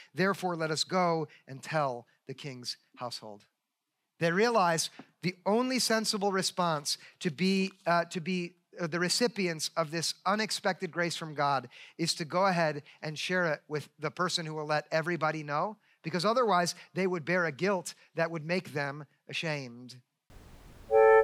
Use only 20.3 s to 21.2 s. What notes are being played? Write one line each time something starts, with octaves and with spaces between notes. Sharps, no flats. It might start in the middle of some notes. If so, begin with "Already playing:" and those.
A4 C#5 G5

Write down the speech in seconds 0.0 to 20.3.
Therefore, let us go and tell the king's household. They realize the only sensible response to be, uh, to be Uh, the recipients of this unexpected grace from God is to go ahead and share it with the person who will let everybody know, because otherwise they would bear a guilt that would make them ashamed.